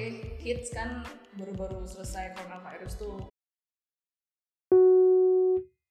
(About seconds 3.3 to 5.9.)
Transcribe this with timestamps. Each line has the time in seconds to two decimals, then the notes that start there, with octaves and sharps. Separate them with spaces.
4.72 F#4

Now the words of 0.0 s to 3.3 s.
hits kan baru-baru selesai coronavirus tuh